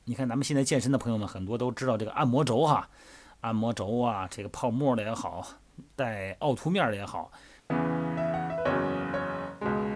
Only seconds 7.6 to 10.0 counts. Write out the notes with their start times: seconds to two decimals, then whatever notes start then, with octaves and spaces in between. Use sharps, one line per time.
7.70 E2 C#3 E3 B3
8.17 E5
8.34 F#5
8.50 E5
8.58 B4
8.65 F#1 E2 C#3 F#3 C#5
9.14 C#5
9.61 C#2 B2 G#3